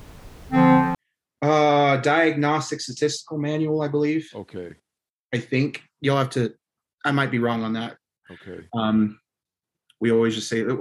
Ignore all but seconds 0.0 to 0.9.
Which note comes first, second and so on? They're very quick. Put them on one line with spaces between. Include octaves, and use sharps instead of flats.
D3 C4 F3